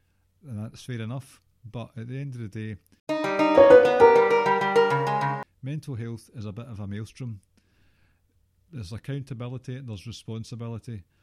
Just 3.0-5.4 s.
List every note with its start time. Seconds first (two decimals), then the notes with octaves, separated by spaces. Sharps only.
3.09 D#4
3.24 G3
3.39 D#4
3.55 A#3 C#5
3.70 B3 B4
3.85 B3
4.00 G4 A#4
4.16 G3
4.30 A#4
4.46 G3
4.61 G3
4.76 A#4
4.90 C#3
5.07 G#3
5.21 C#3